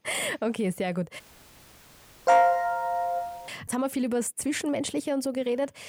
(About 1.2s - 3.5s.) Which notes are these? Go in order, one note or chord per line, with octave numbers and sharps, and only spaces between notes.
C5 F5 A#5